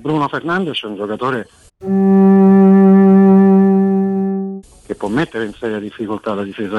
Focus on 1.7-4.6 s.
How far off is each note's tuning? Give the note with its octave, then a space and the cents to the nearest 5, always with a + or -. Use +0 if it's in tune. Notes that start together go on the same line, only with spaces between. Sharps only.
G3 -20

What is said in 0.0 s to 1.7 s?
Bruno Fernandes è un giocatore